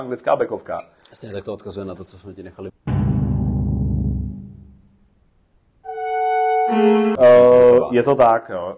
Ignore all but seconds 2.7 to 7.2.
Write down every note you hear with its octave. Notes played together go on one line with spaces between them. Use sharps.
C#2 G2 B2 D3
A4 F#5
A3 A#3 G#4